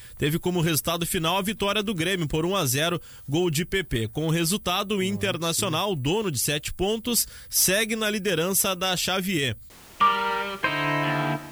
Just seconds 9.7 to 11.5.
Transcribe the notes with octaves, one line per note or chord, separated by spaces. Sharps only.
G3 A#4 D6
D3 D#4 E4 C5
D#2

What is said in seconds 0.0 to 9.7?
teve como resultado final a vitória do Grêmio por 1 a 0, gol de PP. Com o resultado, o Internacional, dono de 7 pontos, segue na liderança da Xavier.